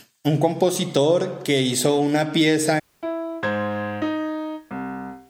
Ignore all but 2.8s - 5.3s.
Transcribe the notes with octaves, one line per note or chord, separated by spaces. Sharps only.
E4
G#2 C5 G#6
D#4
C2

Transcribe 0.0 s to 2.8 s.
un compositor que hizo una pieza